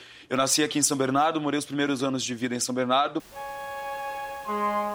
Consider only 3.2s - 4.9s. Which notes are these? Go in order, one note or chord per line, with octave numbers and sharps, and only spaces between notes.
C#5 G#5
G#3 C6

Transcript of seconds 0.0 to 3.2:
Eu nasci aqui em São Bernardo, morei os primeiros anos de vida em São Bernardo,